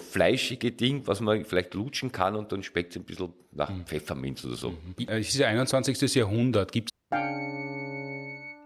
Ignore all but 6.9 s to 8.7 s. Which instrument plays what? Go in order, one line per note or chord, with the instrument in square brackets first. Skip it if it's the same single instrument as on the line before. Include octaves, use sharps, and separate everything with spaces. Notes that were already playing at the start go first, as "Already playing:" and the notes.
[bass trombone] C#3 [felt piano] D4 [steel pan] F5 G5 G#5 [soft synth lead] C#7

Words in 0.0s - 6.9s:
fleischige Ding, was man vielleicht lutschen kann und dann schmeckt es ein bisschen nach mhm. Pfefferminz oder so. Mhm. Es ist ja 21. Jahrhundert. Gibt